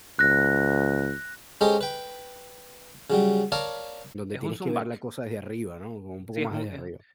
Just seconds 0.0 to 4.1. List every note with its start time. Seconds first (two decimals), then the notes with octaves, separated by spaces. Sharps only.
0.19 C#2 F#6 A#6
1.61 G#3 C#4 G4 A4 C5 D#5
1.81 B4 G5
3.10 C#3 F#3 G3
3.52 A#4 C#5 D5 F5 A5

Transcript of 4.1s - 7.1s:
donde tienes que ver la cosa desde arriba, ¿no? un poco más desde arriba.